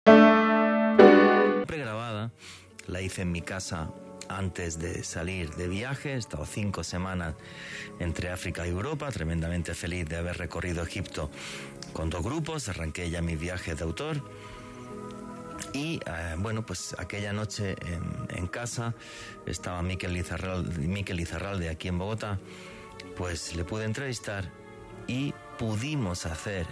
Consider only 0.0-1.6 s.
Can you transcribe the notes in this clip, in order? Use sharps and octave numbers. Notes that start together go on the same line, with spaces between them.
A3 D4 E5
G3 G#3 B3 D4 F#4